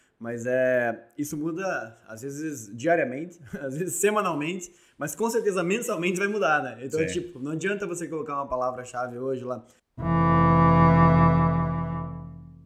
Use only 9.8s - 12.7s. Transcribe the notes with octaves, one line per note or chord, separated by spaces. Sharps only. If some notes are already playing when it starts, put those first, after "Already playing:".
F1 E3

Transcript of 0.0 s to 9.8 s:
mas é isso muda às vezes diariamente, às vezes semanalmente, mas com certeza mensalmente vai mudar, né? Então, Sim. tipo, não adianta você colocar uma palavra-chave hoje lá,